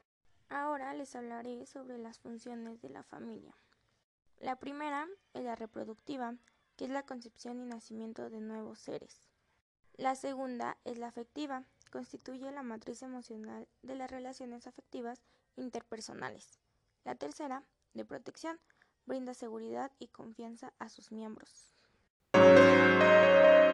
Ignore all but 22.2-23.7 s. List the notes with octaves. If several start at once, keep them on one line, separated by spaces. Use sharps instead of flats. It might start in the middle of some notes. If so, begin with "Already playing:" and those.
G#2 F#3 C#4 C#5
C5
D#5
C#5
D#5